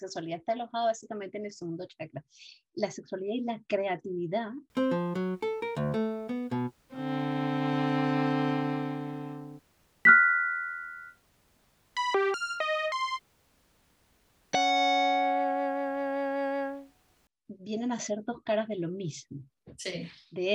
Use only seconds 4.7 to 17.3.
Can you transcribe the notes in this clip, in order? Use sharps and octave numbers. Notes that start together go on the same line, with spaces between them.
C4
F3
F#3
A4
A#4
D2
A3
B3
B2
D3 C4
F6 F#6 B6
B5
G4
F6
D#5
C6
C#4 F#5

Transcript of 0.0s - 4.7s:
sexualidad está alojada básicamente en el segundo chakra. La sexualidad y la creatividad